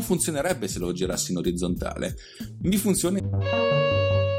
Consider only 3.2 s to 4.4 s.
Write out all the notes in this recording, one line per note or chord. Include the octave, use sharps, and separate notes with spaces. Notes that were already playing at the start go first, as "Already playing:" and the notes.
Already playing: G2
G2
C#5
A#3
D3
G2
G2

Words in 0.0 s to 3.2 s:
funzionerebbe se lo girassi in orizzontale. Mi funziona